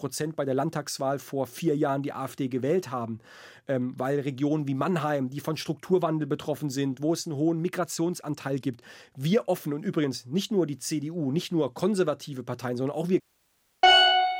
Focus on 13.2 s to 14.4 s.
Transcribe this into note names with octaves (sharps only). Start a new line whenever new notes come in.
F#5